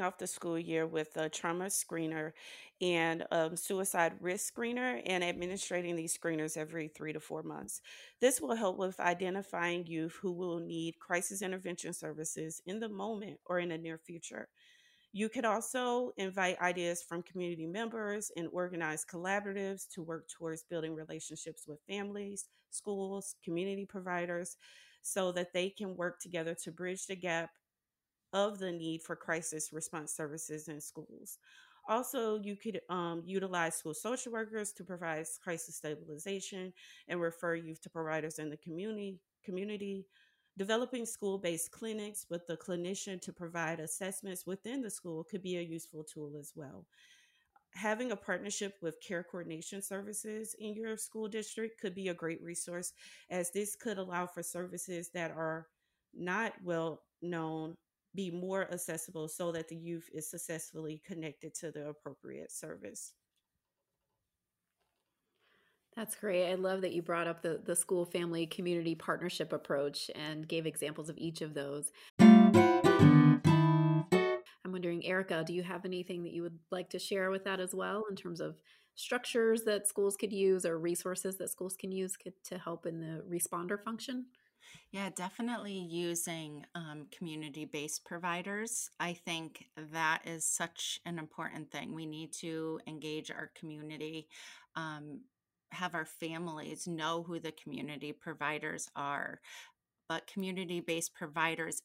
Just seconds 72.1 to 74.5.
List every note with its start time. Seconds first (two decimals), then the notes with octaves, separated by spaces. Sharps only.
72.19 G3 A3 F4 F5
72.54 E4 F4 C5 E5 F#5
72.84 E4 F4 G4 B4
72.99 D3 D#3 B3 D4
73.44 D#3 E4 A5
74.12 F#4 A4 D#5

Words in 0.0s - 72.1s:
off the school year with a trauma screener and suicide risk screener and administrating these screeners every three to four months. This will help with identifying youth who will need crisis intervention services in the moment or in the near future. You could also invite ideas from community members and organize collaboratives to work towards building relationships with families, schools, community providers so that they can work together to bridge the gap of the need for crisis response services in schools. Also, you could um, utilize school social workers to provide crisis stabilization and refer youth to providers in the community. Community developing school-based clinics with the clinician to provide assessments within the school could be a useful tool as well. Having a partnership with care coordination services in your school district could be a great resource, as this could allow for services that are not well known be more accessible so that the youth is successfully connected to the appropriate service. That's great. I love that you brought up the, the school family community partnership approach and gave examples of each of those.